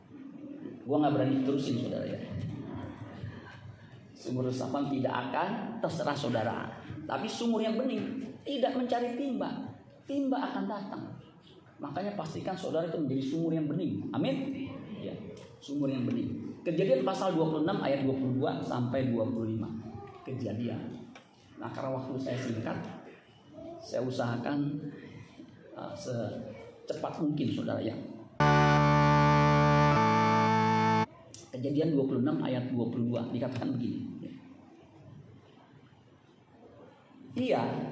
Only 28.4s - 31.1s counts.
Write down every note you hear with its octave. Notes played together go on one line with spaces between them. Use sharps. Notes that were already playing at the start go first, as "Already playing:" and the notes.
Already playing: D2 D3 A3 F#4
E4
A2 E3 A3 D4